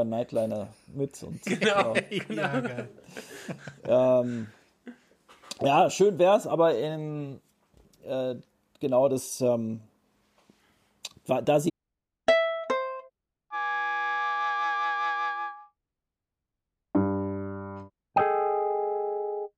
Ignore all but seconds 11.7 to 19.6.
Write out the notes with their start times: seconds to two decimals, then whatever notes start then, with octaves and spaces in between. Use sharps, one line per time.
12.28 E5
12.70 C5
13.53 G#5 D6
16.95 G2
18.16 G#4 A4 D5 D#5 G5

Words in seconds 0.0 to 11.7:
Nightliner mit. Und, genau, genau. Ja, ähm, ja, schön wär's, aber in, äh, genau das, ähm, da sie